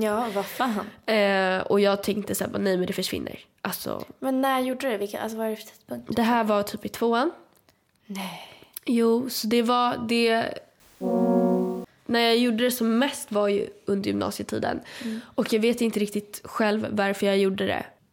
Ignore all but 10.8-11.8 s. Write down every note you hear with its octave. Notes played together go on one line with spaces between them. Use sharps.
F#3 A#3 B3